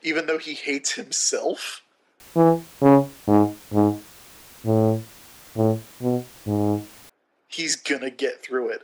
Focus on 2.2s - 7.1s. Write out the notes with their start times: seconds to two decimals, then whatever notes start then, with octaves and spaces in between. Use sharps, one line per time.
2.36 E3
2.82 C#3
3.28 G#2
3.73 G#2
4.65 A2
5.56 A2
6.02 B2
6.47 G#2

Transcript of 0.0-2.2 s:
Even though he hates himself,